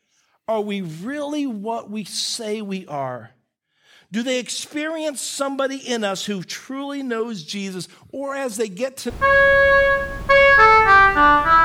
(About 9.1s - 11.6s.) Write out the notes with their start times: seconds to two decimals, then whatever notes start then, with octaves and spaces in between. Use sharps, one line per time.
9.22 C#5
10.30 C#5
10.59 A4
10.87 G4
11.16 D4
11.45 E4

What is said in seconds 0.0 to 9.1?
are we really what we say we are? Do they experience somebody in us who truly knows Jesus, or as they get to